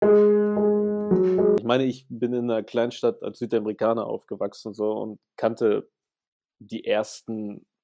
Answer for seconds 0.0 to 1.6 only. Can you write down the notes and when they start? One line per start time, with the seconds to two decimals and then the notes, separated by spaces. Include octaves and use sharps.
0.02 G#3
0.56 G#3
1.11 F#3
1.38 G#3